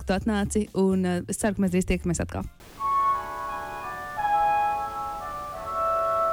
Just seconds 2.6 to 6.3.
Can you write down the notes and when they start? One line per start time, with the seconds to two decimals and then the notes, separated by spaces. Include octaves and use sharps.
2.79 A3 D4 F#4 A5 C#6
3.14 G#5 B5
3.48 G#5 B5
3.82 D5 F#5
4.17 A3 C#4 E4 E5 G#5
4.86 E5 G#5
5.20 D5 F#5
5.54 A3 D4 F#4 C#5 E5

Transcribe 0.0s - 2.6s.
ka tu atnāci, un uh, es ceru, ka mēs drīz tiekamies atkal.